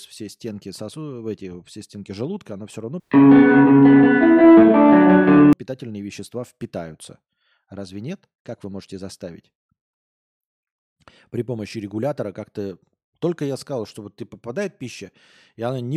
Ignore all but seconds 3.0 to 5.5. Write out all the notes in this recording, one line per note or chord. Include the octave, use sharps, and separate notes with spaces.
C#3
B3
C#3
C#3
B3
B3
E4
E4
A3
D4
F#3
F#3
D3